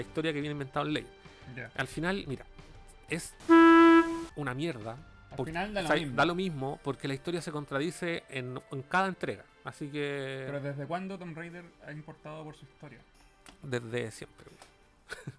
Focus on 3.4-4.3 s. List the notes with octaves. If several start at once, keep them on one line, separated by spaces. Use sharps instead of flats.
E4